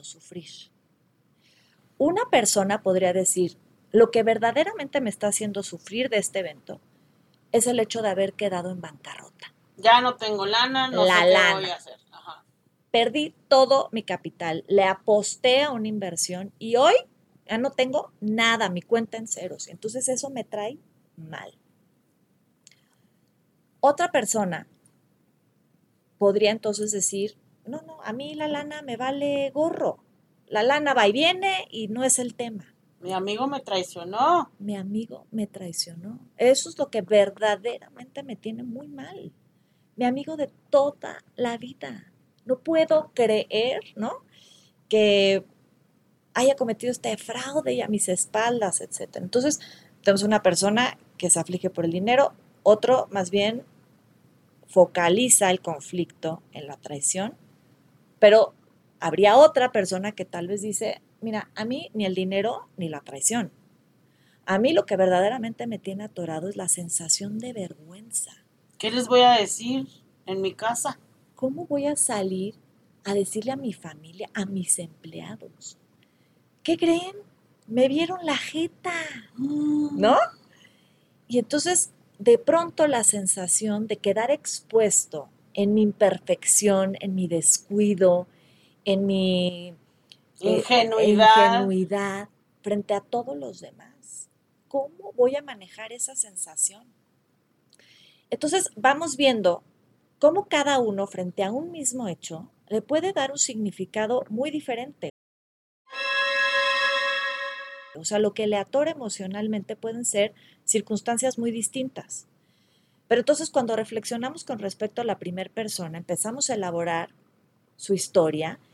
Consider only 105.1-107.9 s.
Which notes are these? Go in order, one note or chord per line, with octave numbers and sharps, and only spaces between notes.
C#5 C6 E6 G#6 A#6